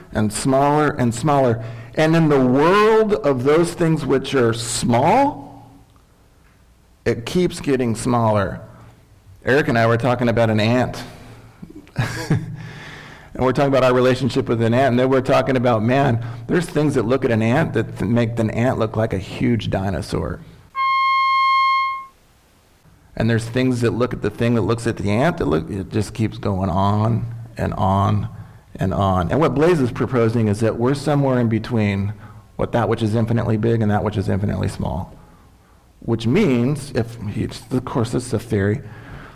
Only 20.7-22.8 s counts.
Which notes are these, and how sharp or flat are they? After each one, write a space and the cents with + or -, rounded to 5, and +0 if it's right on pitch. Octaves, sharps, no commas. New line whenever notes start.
C6 +40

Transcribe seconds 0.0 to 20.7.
and smaller and smaller. And in the world of those things which are small, it keeps getting smaller. Eric and I were talking about an ant. and we're talking about our relationship with an ant. And then we're talking about, man, there's things that look at an ant that make an ant look like a huge dinosaur.